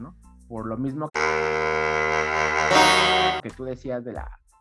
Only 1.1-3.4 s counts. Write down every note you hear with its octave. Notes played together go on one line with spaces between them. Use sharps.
D#2
F#3 D#4